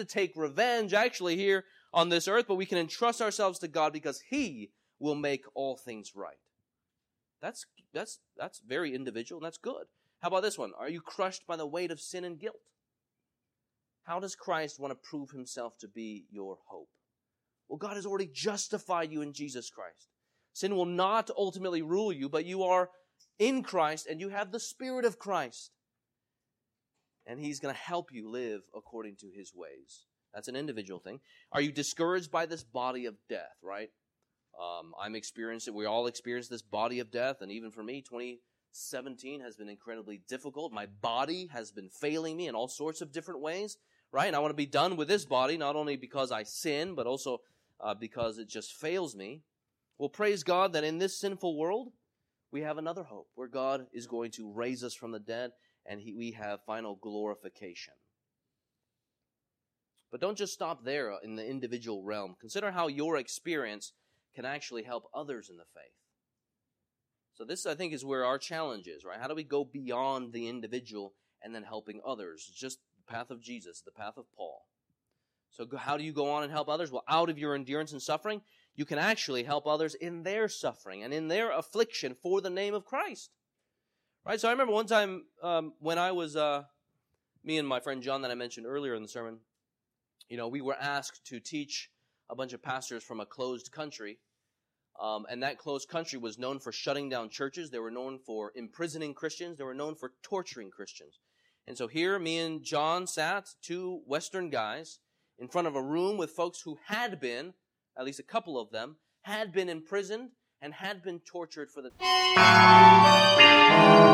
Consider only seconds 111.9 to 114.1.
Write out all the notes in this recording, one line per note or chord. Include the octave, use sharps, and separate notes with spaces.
F#4 C6
A2 F#3 F5 C#6
G4 A5
D5 D#6 G6
D4 F4 G#4 A#5
D#3 E3 G#3 G5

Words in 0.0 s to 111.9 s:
take revenge actually here on this earth, but we can entrust ourselves to God because He will make all things right. That's, that's, that's very individual and that's good. How about this one? Are you crushed by the weight of sin and guilt? How does Christ want to prove himself to be your hope? Well, God has already justified you in Jesus Christ. Sin will not ultimately rule you, but you are in Christ and you have the Spirit of Christ and He's going to help you live according to His ways. That's an individual thing. Are you discouraged by this body of death, right? Um, I'm experiencing, we all experience this body of death, and even for me, 2017 has been incredibly difficult. My body has been failing me in all sorts of different ways, right? And I want to be done with this body, not only because I sin, but also uh, because it just fails me. Well, praise God that in this sinful world, we have another hope where God is going to raise us from the dead and he, we have final glorification. But don't just stop there in the individual realm. Consider how your experience can actually help others in the faith. So this, I think, is where our challenge is, right? How do we go beyond the individual and then helping others? Just the path of Jesus, the path of Paul. So how do you go on and help others? Well, out of your endurance and suffering, you can actually help others in their suffering and in their affliction for the name of Christ. Right? So I remember one time um, when I was, uh, me and my friend John that I mentioned earlier in the sermon, you know, we were asked to teach a bunch of pastors from a closed country. Um, and that closed country was known for shutting down churches. They were known for imprisoning Christians. They were known for torturing Christians. And so here, me and John sat, two Western guys, in front of a room with folks who had been, at least a couple of them, had been imprisoned and had been tortured for the